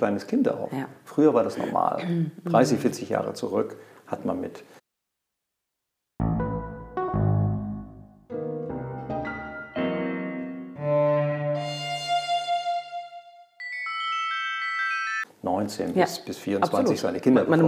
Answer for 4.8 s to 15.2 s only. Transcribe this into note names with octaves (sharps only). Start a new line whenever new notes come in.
A1
B4
F#4
G#1
D#3 A#3 B3
C2
D2 D#5 G5
F6 B6
E3 F#3 A#3 C4 D#5
D3
F5
B6
C#7
E6
G7
E7
G6
G6
B6
G6
D#7
A6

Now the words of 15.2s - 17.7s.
19 ja, bis, bis 24 absolut. seine Kinder Meine bekommen.